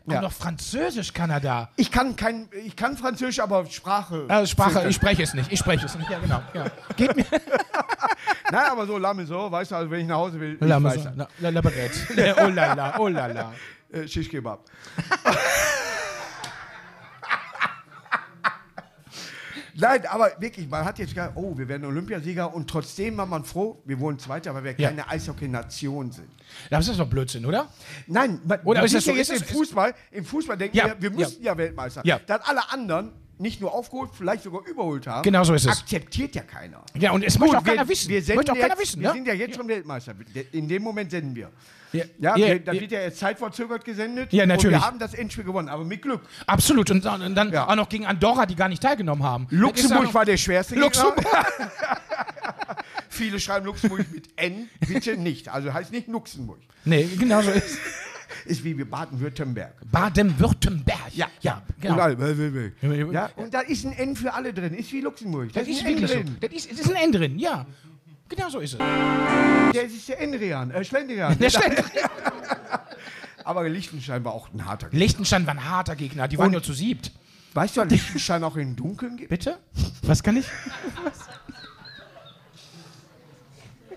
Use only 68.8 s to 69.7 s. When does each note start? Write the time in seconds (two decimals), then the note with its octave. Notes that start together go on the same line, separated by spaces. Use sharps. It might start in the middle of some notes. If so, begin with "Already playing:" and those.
Already playing: D3 G3 C4
69.27 D2 C3 G3 D4 F4